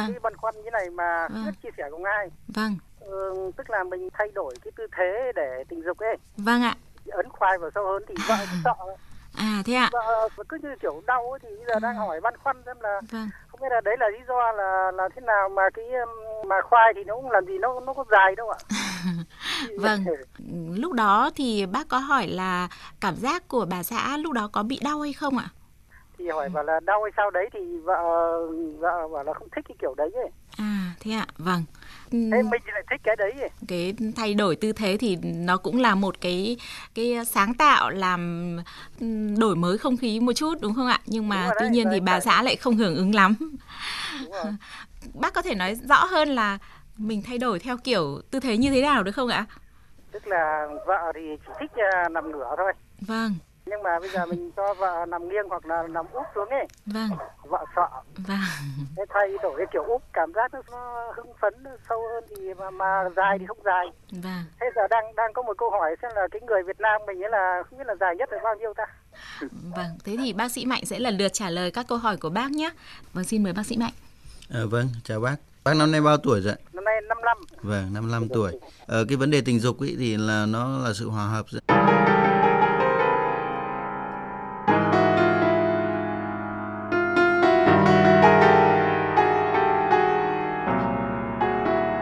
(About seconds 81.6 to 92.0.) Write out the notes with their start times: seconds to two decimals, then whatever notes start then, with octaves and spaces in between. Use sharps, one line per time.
81.69 C#2 C#3 E3 G3 A4 B4
81.87 G#4 A#4
82.06 G4 A4
82.24 G4 A4
82.43 G#4 A#4
82.61 G#4 A#4
82.80 A#4 C5
82.99 A4 B4
84.68 G#2 E3 G#3 G#4 A#4
84.92 E4 F#4
85.17 F4
85.42 E4
86.92 F4
87.16 F4
87.43 E4 F#4
87.66 G2 D#3 G3 E4 F#4
87.86 E4 F#4
88.05 E4 F#4
88.22 G#4 A#4
88.41 G4 A4
89.17 F#4 G#4
89.54 G4 A4
89.91 F#4 G#4
90.67 C2 A#2 F#3
91.41 F#4 G#4
91.65 E4 F#4